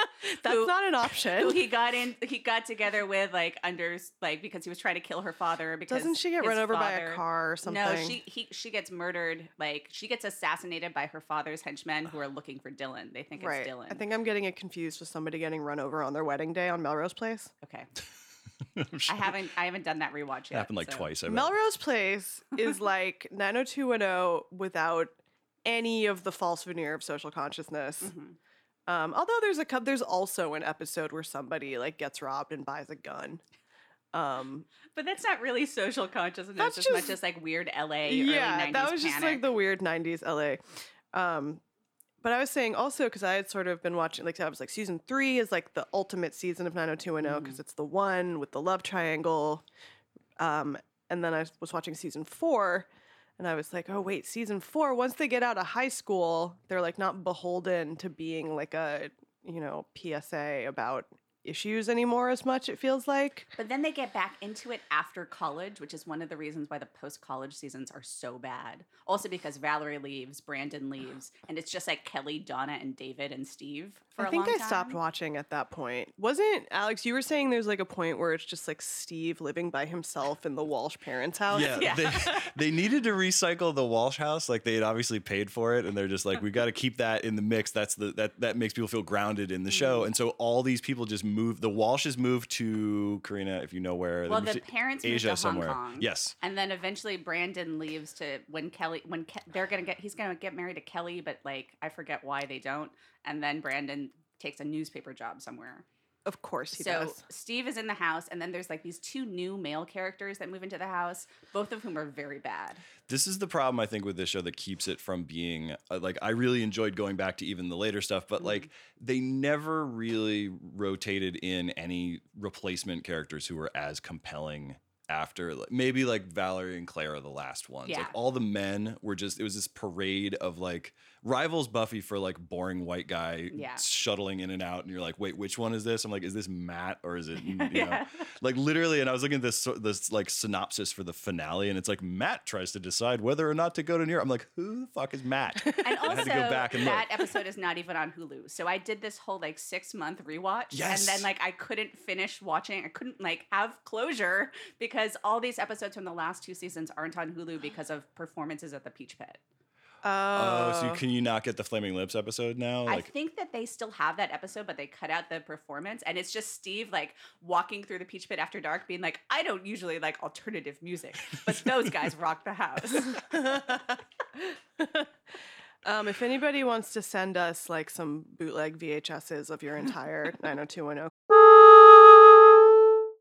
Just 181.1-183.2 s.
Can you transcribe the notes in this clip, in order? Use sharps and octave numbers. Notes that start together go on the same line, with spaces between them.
G#4 A4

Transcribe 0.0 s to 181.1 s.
That's Who- not an who option. he got in he got together with like under like because he was trying to kill her father because Doesn't she get run over by a car or something? No, she he she gets murdered. Like she gets assassinated by her father's henchmen who are looking for Dylan. They think right. it's Dylan. I think I'm getting it confused with somebody getting run over on their wedding day on Melrose Place. Okay. I haven't I haven't done that rewatch yet. happened like so- twice. I bet. Melrose Place is like 90210 without any of the false veneer of social consciousness. Mm-hmm. Um, although there's a there's also an episode where somebody like gets robbed and buys a gun. But that's not really social consciousness That's as just- much as like weird LA yeah, early 90s that was just like the weird '90s LA. Um, but I was saying also because I had sort of been watching, like I was like, season three is like the ultimate season of 90210 because it's the one with the love triangle. Um, and then I was watching season four, and I was like, oh wait, season four. Once they get out of high school, they're like not beholden to being like a you know PSA about issues anymore as much. It feels like. But then they get back into it after college, which is one of the reasons why the post college seasons are so bad. Also because Valerie leaves, Brandon leaves, and it's just like Kelly, Donna, and David and Steve for I a think long I stopped watching at that point. Wasn't Alex? You were saying there's like a point where it's just like Steve living by himself in the Walsh parents' house. Yeah, Yeah. They, they needed to recycle the Walsh house. Like they had obviously paid for it, and they're just like, we got to keep that in the mix. That's the that that makes people feel grounded in the show. Mm-hmm. And so all these people just moved. The Walshes moved to Karina, if you know where. Well, the parents Asia moved to somewhere. Hong Kong. Yes. and then eventually Brandon leaves to when Kelly when Ke- they're gonna get he's gonna get married to Kelly, but like I forget why they don't. And then Brandon takes a newspaper job somewhere. Of course he so does. Steve is in the house, and then there's like these two new male characters that move into the house, both of whom are very bad. This is the problem I think with this show that keeps it from being uh, like I really enjoyed going back to even the later stuff, but like they never really rotated in any replacement characters who were as compelling after like, maybe like Valerie and Claire are the last ones. Yeah. Like all the men were just it was this parade of like rivals Buffy for like boring white guy Yeah. shuttling in and out and you're like, "Wait, which one is this?" I'm like, "Is this Matt or is it you know?" Like literally and I was looking at this this like synopsis for the finale and it's like Matt tries to decide whether or not to go to New York. I'm like, "Who the fuck is Matt?" And also, go back and look. that episode is not even on Hulu. So I did this whole like six month rewatch, Yes. and then like I couldn't finish watching. I couldn't like have closure because all these episodes from the last two seasons aren't on Hulu because of performances at the Peach Pit. Oh, so you, can you not get the Flaming Lips episode now? I think that they still have that episode, but they cut out the performance, and it's just Steve like walking through the Peach Pit after dark, being like, "I don't usually like alternative music, but those guys rock the house." Um, if anybody wants to send us like some bootleg VHSs of your entire 90210